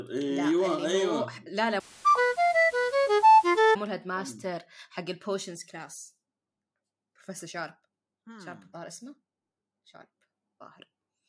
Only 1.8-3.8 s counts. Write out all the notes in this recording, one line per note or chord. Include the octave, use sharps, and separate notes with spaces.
D6
B4
F5
E5
B4
C#5
G#4
A5
F4
A4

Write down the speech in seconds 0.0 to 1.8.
لا أيوه أيوه. لا لا